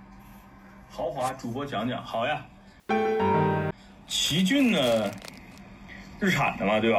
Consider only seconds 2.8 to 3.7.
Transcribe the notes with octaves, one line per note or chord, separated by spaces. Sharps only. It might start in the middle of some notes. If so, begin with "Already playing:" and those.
A3 G5
A3
G2 A#5
D#3